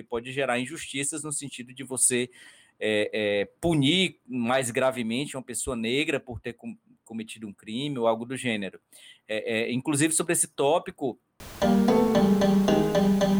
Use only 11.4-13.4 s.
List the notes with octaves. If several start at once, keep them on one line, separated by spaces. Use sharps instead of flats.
G3 A#3
A3 B3
G3 G#3
G3
D#3 G#3
G3
G3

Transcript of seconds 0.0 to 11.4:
pode gerar injustiças no sentido de você é, é, punir mais gravemente uma pessoa negra por ter com, cometido um crime ou algo do gênero. É, é inclusive, sobre esse tópico,